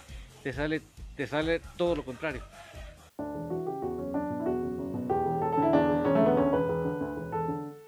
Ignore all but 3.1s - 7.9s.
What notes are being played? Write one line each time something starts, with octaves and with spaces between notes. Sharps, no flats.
D2 D4
E1
E3 F#4
C#3 G4
E2 F#4
F#1 C#4
F#1 D4
B2
E4
E2 F#4
F#1
F#1
B2
E2 G4
E1
E1 A4
A4
D3 E4
E2 D4
E1
E1 C#4
A3
D3
B3
D2 C#4
E1 B4
E1
D3
D2
E1
E1 A4
D3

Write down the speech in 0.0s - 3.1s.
te sale, te sale todo lo contrario.